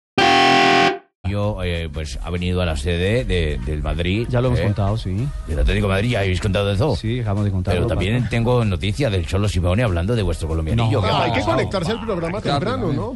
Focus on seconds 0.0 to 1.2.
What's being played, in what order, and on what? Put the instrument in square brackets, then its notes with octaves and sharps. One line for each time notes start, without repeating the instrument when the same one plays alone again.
[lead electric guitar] F4 G4